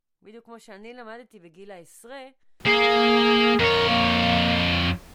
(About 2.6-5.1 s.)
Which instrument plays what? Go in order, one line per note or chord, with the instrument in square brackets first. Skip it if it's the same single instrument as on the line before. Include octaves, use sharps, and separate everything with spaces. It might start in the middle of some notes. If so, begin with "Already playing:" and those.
[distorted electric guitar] A#3 F5 [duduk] G#4
[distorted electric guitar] F2 C#5 [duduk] A#4
[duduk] A#3